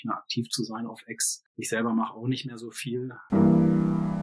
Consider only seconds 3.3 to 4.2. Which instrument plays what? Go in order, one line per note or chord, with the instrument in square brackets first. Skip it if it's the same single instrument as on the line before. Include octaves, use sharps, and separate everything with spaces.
[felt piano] G2 E3 A#3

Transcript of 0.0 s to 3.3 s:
mehr aktiv zu sein auf X. Ich selber mache auch nicht mehr so viel.